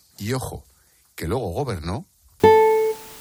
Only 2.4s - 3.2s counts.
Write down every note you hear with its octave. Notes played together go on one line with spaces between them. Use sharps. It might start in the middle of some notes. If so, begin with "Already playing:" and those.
A4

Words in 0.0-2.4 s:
y ojo, que luego gobernó